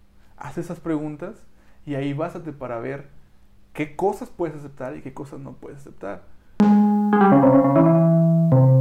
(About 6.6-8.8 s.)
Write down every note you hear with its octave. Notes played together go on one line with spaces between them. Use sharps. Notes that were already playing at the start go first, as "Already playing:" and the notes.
Already playing: G#3
G#3
G3
C#3
C3
C#3
C#3
E3
E3
C3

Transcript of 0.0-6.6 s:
Haz esas preguntas y ahí básate para ver qué cosas puedes aceptar y qué cosas no puedes aceptar.